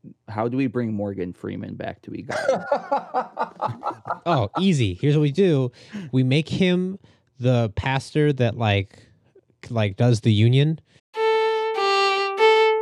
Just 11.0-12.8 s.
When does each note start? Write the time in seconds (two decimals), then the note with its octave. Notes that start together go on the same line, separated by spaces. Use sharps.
11.16 A4
11.77 G4
12.39 A4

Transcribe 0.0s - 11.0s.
how do we bring morgan freeman back to ego Oh, easy. Here's what we do: we make him the pastor that like like does the union.